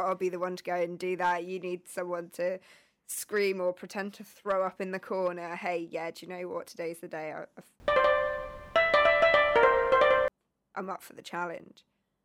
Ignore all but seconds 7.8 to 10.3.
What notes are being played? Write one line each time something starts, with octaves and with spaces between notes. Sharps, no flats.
D5
C5
D5
E5
D5
E5
E5
D5
A#4
C5
C5
D5
C5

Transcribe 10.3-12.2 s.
I'm up for the challenge